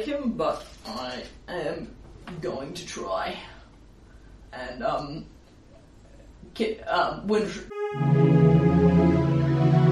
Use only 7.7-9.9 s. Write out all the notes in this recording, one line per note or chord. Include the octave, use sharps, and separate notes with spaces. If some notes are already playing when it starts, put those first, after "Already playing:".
Already playing: G#4
D#2 C#3 E3
G#4
E2 C#3 F3
E4
D#2 C#3 E3
F#4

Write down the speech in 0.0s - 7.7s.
him, but I am going to try. And um, ki- um when